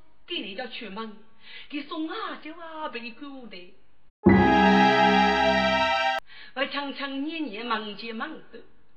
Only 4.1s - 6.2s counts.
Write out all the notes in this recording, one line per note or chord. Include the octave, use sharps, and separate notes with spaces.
C2 G#4 E5 G5 A#5 B6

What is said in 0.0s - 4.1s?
给人家出门，给送阿酒啊，被狗的，